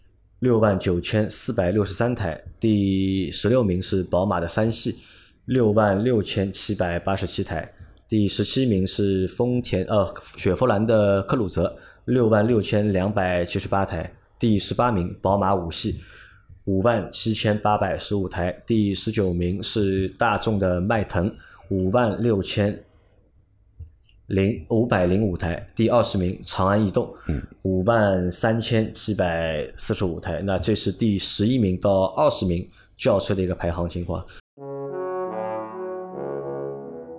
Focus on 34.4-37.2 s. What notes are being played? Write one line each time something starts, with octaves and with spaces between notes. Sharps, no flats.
C#3
F#3
A2
F#3
C#2
C#2
E2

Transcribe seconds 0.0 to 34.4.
六万九千四百六十三台，第十六名是宝马的三系，六万六千七百八十七台，第十七名是丰田呃雪佛兰的科鲁泽，六万六千两百七十八台，第十八名宝马五系。五万七千八百十五台，第十九名是大众的迈腾，五万六千零五百零五台，第二十名长安逸动，五万三千七百四十五台。那这是第十一名到二十名轿车的一个排行情况，